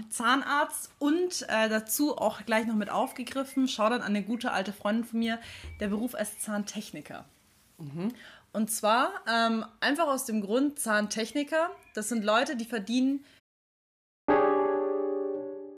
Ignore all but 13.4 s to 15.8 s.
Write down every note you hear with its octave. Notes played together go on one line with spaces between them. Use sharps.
D4 G4 G#4 C#5